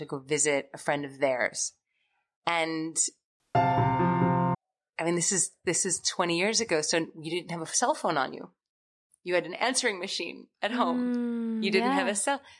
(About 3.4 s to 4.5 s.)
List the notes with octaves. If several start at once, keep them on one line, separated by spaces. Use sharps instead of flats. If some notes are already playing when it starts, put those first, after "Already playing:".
C3 F5 A5
C3
F3
C3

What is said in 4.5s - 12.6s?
I mean, this is, this is 20 years ago. So you didn't have a cell phone on you. You had an answering machine at home. Mm, You didn't yeah. have a cell.